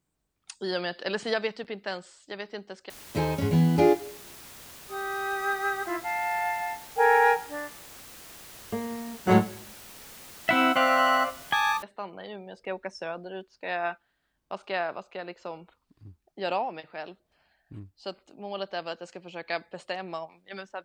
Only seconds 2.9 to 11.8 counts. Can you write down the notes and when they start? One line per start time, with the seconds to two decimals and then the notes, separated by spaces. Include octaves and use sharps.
3.15 D#2 D#4 A4 C5 G#5
3.38 G#2 C#4
3.51 E3 B3
3.78 D4 F4 G4 G#4
4.89 G4 D#6
5.85 E4 F4 E5
6.04 F5 A5
6.96 A4 A#4 G5 G#5
7.48 D4
8.72 A#3
9.27 A2 F#3 G#3 F#5
10.49 C4 E4 E5 F#5 E6
10.76 C4 C5 D5 E5 F5 F#6
11.52 G#5 A5 D6 D#6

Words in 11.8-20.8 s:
jag stanna i Umeå, ska jag åka söderut, ska jag, vad ska jag, vad ska jag liksom göra av mig själv? Mm. Så att målet är väl att jag ska försöka bestämma om, jag menar så här,